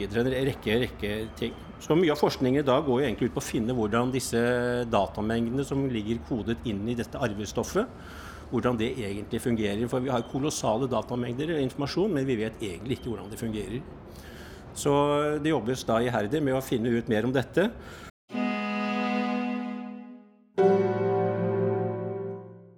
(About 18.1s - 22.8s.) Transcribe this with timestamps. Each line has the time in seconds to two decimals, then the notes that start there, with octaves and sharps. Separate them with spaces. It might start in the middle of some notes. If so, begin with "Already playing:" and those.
18.31 G#3 B3
20.58 A2 F3 G3 F#4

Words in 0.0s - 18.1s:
En rekke, rekke ting. Så Mye av forskningen i dag går egentlig ut på å finne hvordan disse datamengdene som ligger kodet inn i dette arvestoffet, hvordan det egentlig fungerer. For vi har kolossale datamengder og informasjon, men vi vet egentlig ikke hvordan det fungerer. Så det jobbes da iherdig med å finne ut mer om dette.